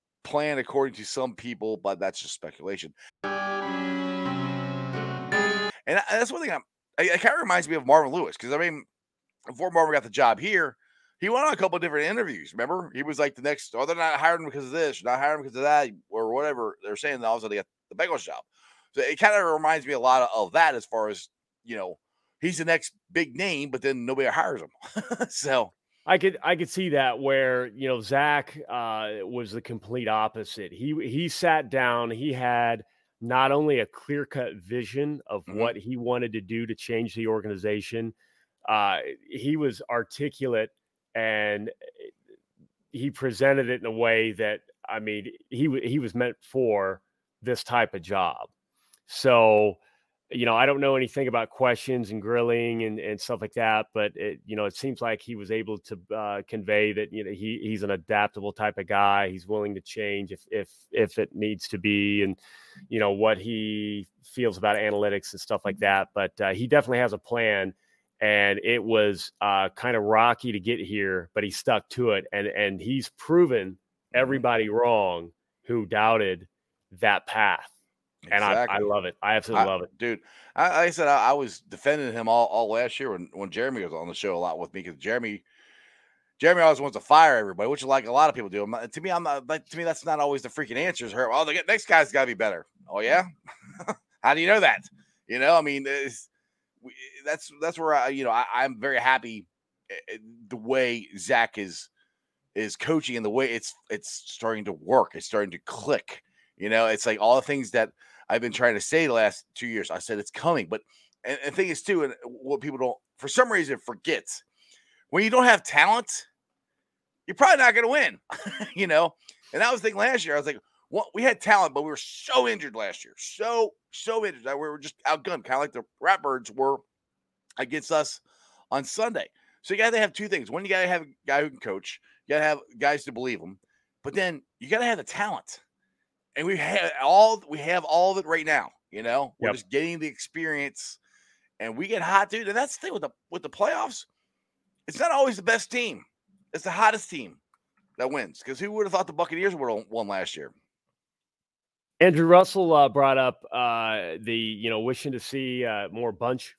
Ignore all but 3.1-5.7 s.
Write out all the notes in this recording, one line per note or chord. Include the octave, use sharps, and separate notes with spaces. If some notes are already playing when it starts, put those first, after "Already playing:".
G2 G4 D5 G#5
F#3 C#4 B5
C3 C4
A3 D4 F#4
G3 G#3 G#4 A6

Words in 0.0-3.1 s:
plan according to some people, but that's just speculation.